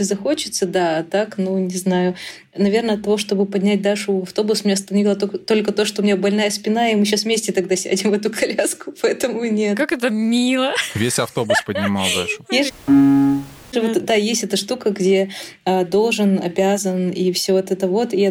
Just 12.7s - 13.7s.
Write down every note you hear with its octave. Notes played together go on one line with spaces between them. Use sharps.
C#3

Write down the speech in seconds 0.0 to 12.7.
захочется, да, а так, ну, не знаю. Наверное, от того, чтобы поднять Дашу в автобус, меня остановило только то, что у меня больная спина, и мы сейчас вместе тогда сядем в эту коляску, поэтому нет. Как это мило. Весь автобус поднимал Дашу. Есть